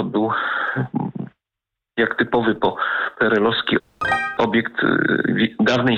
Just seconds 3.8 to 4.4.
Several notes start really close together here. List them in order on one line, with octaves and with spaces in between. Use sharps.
D#6 G6 A#6 G5